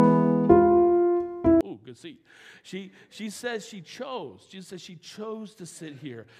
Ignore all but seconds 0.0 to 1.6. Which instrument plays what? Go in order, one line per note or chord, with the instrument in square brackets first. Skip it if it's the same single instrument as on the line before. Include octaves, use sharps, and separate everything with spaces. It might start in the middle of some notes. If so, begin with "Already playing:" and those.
Already playing: [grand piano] E3 G#3 B3
[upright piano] F4
E4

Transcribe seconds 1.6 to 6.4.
"Oh, good seat." She she says she chose. Jesus says she chose to sit here.